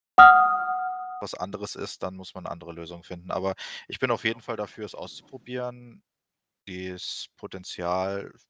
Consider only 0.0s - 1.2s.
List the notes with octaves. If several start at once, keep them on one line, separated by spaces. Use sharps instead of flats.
F#5 D#6 F6